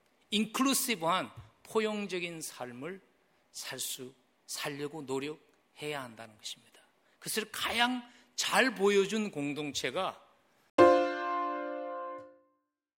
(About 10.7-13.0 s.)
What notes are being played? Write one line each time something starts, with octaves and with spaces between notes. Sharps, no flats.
D4 F4 C5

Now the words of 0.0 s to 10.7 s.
인클루시브한 포용적인 삶을 살 수, 살려고 노력 해야 한다는 것입니다. 그것을 가장 잘 보여준 공동체가